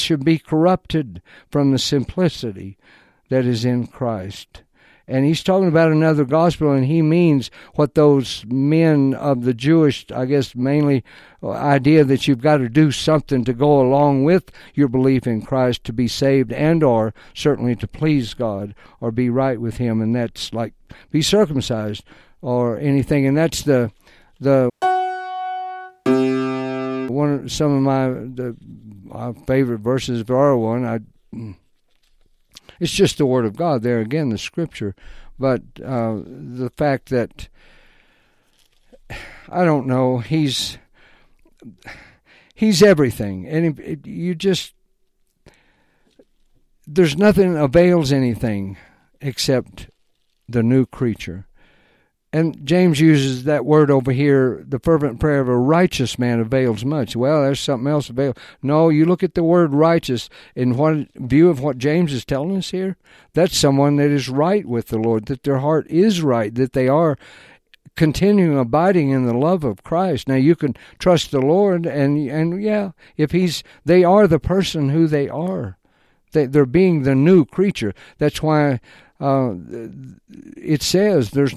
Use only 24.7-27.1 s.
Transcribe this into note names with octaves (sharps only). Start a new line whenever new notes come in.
F#4
C3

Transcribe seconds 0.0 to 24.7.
should be corrupted from the simplicity that is in Christ. And he's talking about another gospel, and he means what those men of the Jewish, I guess, mainly idea that you've got to do something to go along with your belief in Christ to be saved, and or certainly to please God or be right with Him, and that's like be circumcised or anything, and that's the the